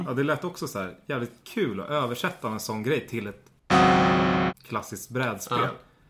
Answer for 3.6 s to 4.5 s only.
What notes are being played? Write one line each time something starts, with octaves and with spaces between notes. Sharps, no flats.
G#1 C#2 F#3 C4 F#5 D#6